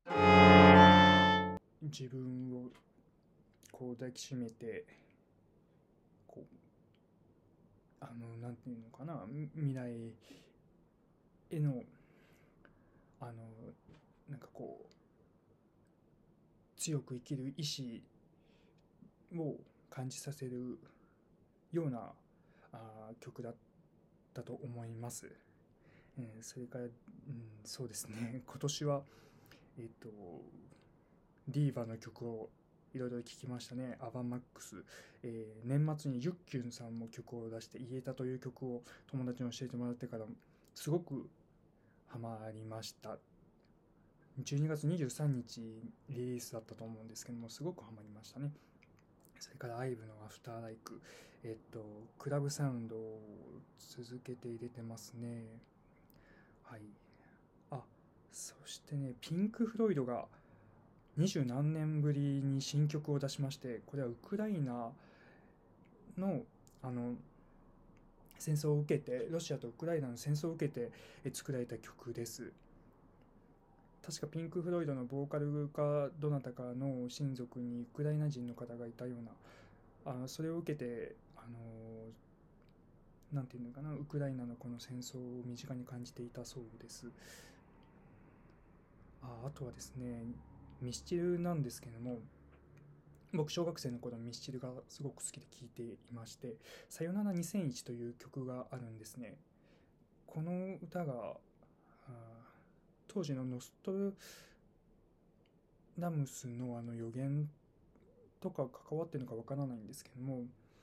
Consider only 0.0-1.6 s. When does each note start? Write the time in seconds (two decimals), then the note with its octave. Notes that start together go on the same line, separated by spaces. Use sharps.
0.13 F#2 D3 F3 G#4
0.75 A4